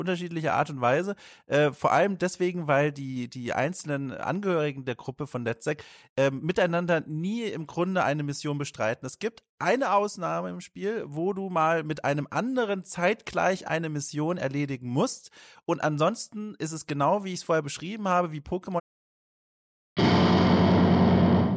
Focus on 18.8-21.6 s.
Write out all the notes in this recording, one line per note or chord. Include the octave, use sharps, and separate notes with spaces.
F#2 A#2 D3 F3 G3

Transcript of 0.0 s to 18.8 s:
unterschiedliche Art und Weise. Äh, vor allem deswegen, weil die die einzelnen Angehörigen der Gruppe von NetSec äh, miteinander nie im Grunde eine Mission bestreiten. Es gibt eine Ausnahme im Spiel, wo du mal mit einem anderen zeitgleich eine Mission erledigen musst. Und ansonsten ist es genau, wie ich es vorher beschrieben habe, wie Pokémon